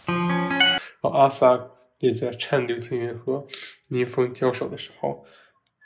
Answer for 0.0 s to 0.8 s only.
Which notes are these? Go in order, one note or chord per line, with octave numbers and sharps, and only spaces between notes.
F3
C#4
C#4
F#5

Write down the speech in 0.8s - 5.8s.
然后阿萨也在趁刘青云和林峰交手的时候，